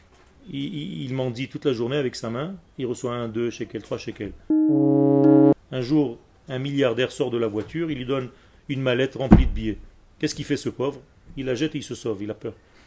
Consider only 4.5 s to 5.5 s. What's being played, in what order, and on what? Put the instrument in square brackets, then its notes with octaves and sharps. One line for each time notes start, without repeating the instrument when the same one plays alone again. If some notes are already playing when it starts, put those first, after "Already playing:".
Already playing: [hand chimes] D#4
[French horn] C#3
[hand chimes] D#4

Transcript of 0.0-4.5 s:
Il, il, il mendie toute la journée avec sa main, il reçoit un, deux shekels, trois shekels.